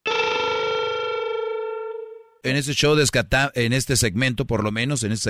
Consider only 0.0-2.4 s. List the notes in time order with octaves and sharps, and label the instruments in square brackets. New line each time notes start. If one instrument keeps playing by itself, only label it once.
[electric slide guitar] A4 A#4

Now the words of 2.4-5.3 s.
en este show, descata, en este segmento, por lo menos, en este